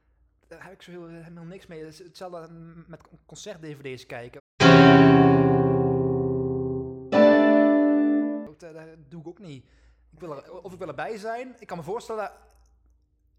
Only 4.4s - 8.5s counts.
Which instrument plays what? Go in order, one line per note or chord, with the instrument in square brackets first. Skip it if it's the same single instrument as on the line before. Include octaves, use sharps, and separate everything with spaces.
[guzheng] E2 C3 C4 C#4 F#4 G5
[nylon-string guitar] A3 B3 D4 G4 D5 E5